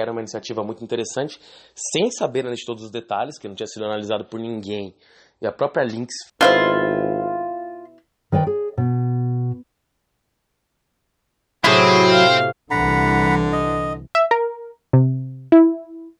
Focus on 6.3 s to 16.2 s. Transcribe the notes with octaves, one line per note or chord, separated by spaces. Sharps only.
G#1 B2 E4 F4 C5
D#3 B4 D5 G5
G#4
B2
A2 C3 F#3 C4 E4 F#4 G#4
F5
C2 D3 E3 F#5 A#5 B5
D#5
E5
A#4
C3
E4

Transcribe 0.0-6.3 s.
era uma iniciativa muito interessante, sem saber de todos os detalhes, que não tinha sido analisado por ninguém e a própria Lynx